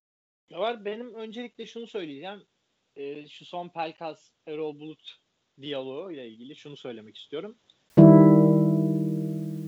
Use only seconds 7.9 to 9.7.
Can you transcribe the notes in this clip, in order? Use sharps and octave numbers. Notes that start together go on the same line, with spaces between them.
D#3 G3 E4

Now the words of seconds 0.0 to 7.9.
Var. Benim öncelikle şunu söyleyeceğim. E, şu son Pelkas, Erol Bulut diyaloğu ile ilgili şunu söylemek istiyorum.